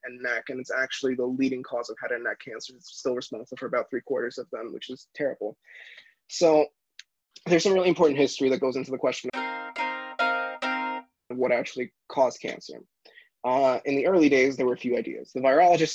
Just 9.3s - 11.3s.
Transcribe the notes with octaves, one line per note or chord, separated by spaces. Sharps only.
C4 D#4 A#4 F5
C4 D#4 A#4 F5
C4 D#4 A#4 F5
C4 D#4 A#4 F5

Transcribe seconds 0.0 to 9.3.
and neck. And it's actually the leading cause of head and neck cancer. It's still responsible for about three quarters of them, which is terrible. So there's some really important history that goes into the question